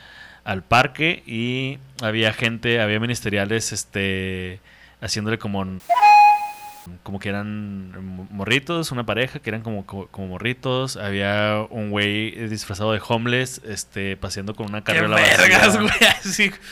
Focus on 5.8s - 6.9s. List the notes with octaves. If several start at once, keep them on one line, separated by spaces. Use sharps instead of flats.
F5
B5
G#5